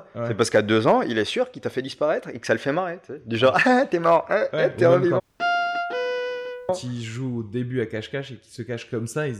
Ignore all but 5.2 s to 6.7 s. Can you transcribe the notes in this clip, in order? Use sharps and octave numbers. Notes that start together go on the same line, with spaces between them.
F5
B4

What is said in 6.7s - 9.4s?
quand ils jouent au début à cache-cache et qu'ils se cachent comme ça, ils se